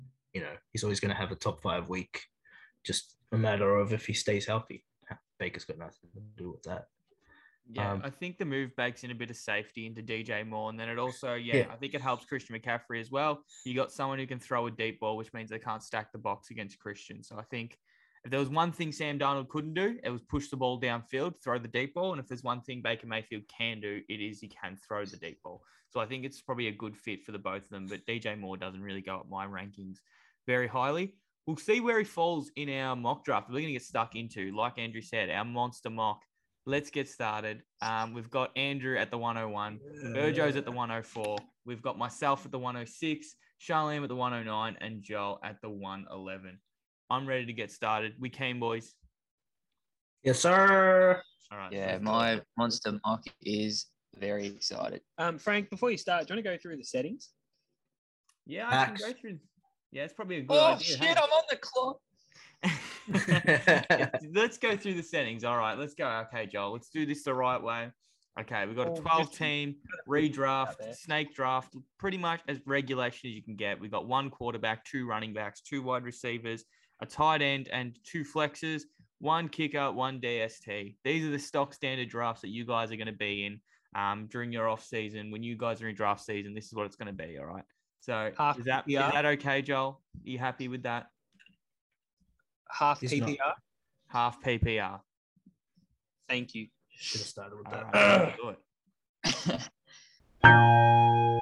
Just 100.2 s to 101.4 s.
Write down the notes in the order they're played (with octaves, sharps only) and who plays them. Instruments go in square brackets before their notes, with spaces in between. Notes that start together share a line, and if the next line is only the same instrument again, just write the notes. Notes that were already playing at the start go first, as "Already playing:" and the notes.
[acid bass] A#2 [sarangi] G#5 [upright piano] A#5 G6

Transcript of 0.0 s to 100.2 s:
you know, he's always gonna have a top five week. Just a matter of if he stays healthy. Baker's got nothing to do with that. Yeah, Um, I think the move bakes in a bit of safety into DJ Moore, and then it also, yeah, Yeah. I think it helps Christian McCaffrey as well. You got someone who can throw a deep ball, which means they can't stack the box against Christian. So I think if there was one thing Sam Darnold couldn't do, it was push the ball downfield, throw the deep ball, and if there's one thing Baker Mayfield can do, it is he can throw the deep ball. So I think it's probably a good fit for the both of them. But DJ Moore doesn't really go up my rankings very highly. We'll see where he falls in our mock draft. We're going to get stuck into, like Andrew said, our monster mock. Let's get started. Um, we've got Andrew at the 101, Urjo's at the 104. We've got myself at the 106, Charlene at the 109, and Joel at the 111. I'm ready to get started. We came, boys. Yes, sir. All right. Yeah, let's go. my monster mock is very excited. Um, Frank, before you start, do you want to go through the settings? Yeah, I can go through. Yeah, it's probably a good Oh idea. shit, hey? I'm on the clock. Let's go through the settings. All right, let's go. Okay, Joel, let's do this the right way. Okay, we've got a Oh, 12 just- team out redraft, snake draft, pretty much as regulation as you can get. We've got one quarterback, two running backs, two wide receivers, a tight end, and two flexes, one kicker, one DST. These are the stock standard drafts that you guys are going to be in um, during your off season. When you guys are in draft season, this is what it's going to be. All right. So Half is that is PPR. that okay, Joel? Are you happy with that? Half He's not. PPR. Half PPR. Thank you. Should have started with All that. right, do it.